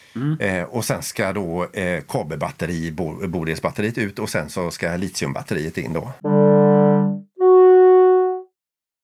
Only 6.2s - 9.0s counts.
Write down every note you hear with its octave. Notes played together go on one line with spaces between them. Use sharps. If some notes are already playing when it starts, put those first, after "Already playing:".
D3 G3
F#4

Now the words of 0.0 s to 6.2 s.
Mm. Eh, och sen ska då eh, kabelbatteri, boddelsbatteriet ut och sen så ska litiumbatteriet in då.